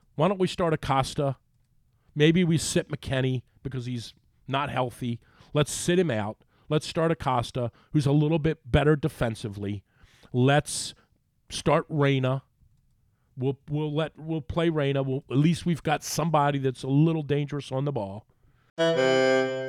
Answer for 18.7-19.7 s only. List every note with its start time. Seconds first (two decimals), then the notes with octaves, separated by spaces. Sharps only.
18.79 E3
18.96 C3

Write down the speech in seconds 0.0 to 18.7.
why don't we start Acosta? Maybe we sit McKennie because he's not healthy. Let's sit him out. Let's start Acosta, who's a little bit better defensively. Let's start Reyna. We'll we'll let we'll play Reyna. We'll, at least we've got somebody that's a little dangerous on the ball.